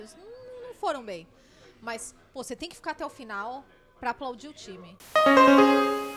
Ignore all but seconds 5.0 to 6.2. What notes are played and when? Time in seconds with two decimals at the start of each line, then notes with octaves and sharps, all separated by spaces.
5.16 D#5
5.26 C#4
5.37 C5
5.48 C#4
5.58 G#4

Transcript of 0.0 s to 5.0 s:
Não, foram bem. Mas, pô, você tem que ficar até o final pra aplaudir o time.